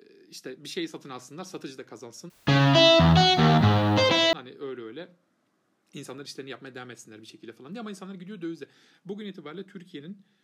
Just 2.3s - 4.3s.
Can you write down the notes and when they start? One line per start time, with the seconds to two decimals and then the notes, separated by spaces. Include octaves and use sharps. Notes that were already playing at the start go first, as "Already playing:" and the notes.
2.49 C#3
2.75 E4
3.00 E2
3.17 F#4
3.39 D#2
3.63 G#2
3.98 C5
4.11 E4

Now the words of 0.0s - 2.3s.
işte bir şeyi satın alsınlar, satıcı da kazansın.